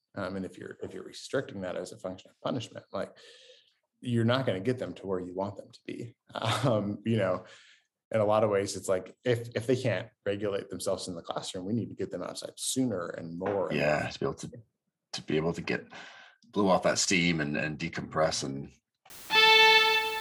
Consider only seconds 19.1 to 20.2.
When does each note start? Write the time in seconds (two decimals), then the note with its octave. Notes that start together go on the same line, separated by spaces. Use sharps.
19.31 A4 A5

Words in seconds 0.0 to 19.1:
Um, and if you're if you're restricting that as a function of punishment, like you're not going to get them to where you want them to be. Um, you know, in a lot of ways, it's like if if they can't regulate themselves in the classroom, we need to get them outside sooner and more. Yeah, to be able to to be able to get blew off that steam and, and decompress and,